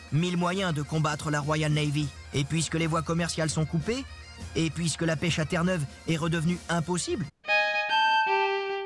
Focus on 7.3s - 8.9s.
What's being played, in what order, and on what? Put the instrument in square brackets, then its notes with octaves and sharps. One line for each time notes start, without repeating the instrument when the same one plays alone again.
[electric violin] D#5 G#5
[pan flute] A5 [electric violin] G6
[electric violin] G4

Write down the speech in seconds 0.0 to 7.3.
mille moyens de combattre la Royal Navy. Et puisque les voies commerciales sont coupées, et puisque la pêche à Terre-Neuve est redevenue impossible